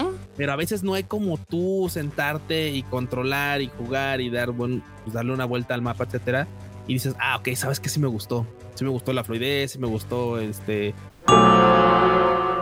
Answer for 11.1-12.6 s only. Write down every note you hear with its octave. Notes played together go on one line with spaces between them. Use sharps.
B1 F3 F#3 A3 D6 F7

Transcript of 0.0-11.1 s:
Pero a veces no hay como tú sentarte y controlar y jugar y dar, bueno, pues darle una vuelta al mapa, etcétera. Y dices, ah, ok, sabes que sí me gustó. Sí me gustó la fluidez, sí me gustó este,